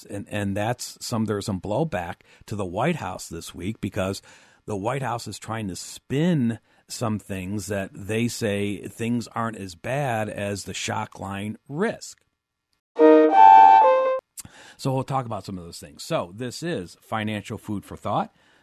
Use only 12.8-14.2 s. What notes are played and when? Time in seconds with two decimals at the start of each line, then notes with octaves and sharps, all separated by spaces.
12.97 D#4 A#4
13.31 G5 A5
13.84 C5